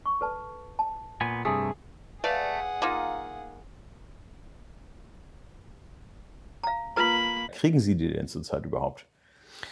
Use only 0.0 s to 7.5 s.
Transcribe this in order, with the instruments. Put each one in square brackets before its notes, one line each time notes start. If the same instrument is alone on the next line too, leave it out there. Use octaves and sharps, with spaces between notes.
[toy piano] C#6
A4 B4 A5
A5
[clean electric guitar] A#2 B3 G#5
[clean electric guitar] G2 C3 A3 [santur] G#4
[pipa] A3 [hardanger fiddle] G#4 F#5 [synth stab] B4 D5 F5
[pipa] A#3 D#4 F4
[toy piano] F5 A#5
[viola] A#3 B5 [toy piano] F4 B4 A#5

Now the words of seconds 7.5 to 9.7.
Kriegen Sie die denn zurzeit überhaupt?